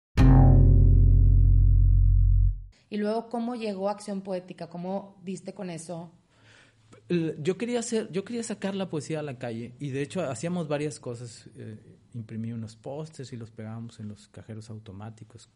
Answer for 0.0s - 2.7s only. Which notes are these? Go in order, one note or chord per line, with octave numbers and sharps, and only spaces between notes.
F#1 C3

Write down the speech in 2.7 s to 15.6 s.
Y luego, ¿cómo llegó Acción Poética? ¿Cómo diste con eso? Yo quería hacer, yo quería sacar la poesía a la calle y de hecho hacíamos varias cosas. Eh, imprimí unos pósters y los pegábamos en los cajeros automáticos.